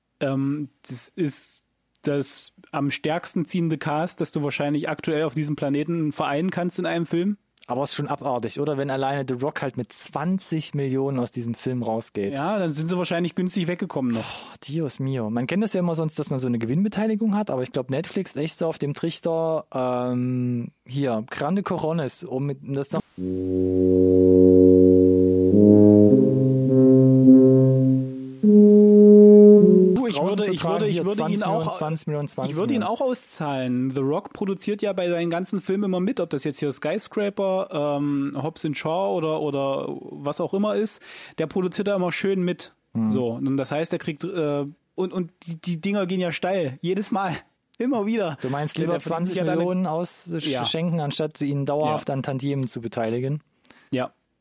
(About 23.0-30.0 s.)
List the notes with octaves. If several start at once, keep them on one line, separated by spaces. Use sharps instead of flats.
F#2
G#2
C3
C3
C3
G#3
F#3